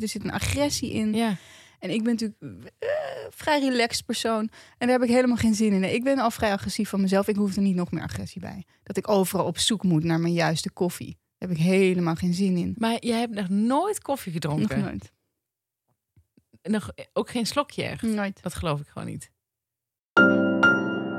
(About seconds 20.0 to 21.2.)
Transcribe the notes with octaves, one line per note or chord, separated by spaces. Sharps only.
A2 G3 C4 F6
F6